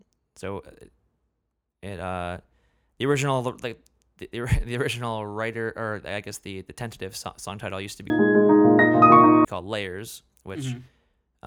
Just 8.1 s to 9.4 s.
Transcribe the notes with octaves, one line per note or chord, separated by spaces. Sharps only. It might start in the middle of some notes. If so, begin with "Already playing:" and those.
Already playing: A#2 D#4 G#6
G#3
G#3
D#4
A#2
D#4 A#6
A#2
D#6
A#2 C#6
D#4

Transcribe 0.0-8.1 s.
so it- it uh, the original like the, the original writer or I guess the the tentative so- song title used to be